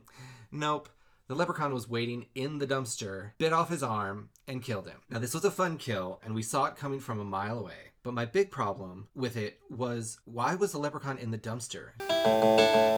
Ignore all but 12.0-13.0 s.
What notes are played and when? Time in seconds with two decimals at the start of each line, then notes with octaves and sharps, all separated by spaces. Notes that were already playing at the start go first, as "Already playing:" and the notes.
Already playing: G4
12.10 E4
12.25 A2
12.42 A2
12.58 D4 E4 A4
12.74 A2